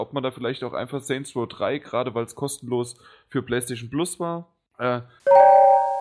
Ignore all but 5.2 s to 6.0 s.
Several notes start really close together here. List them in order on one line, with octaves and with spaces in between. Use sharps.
C#5 A#5 G5 D5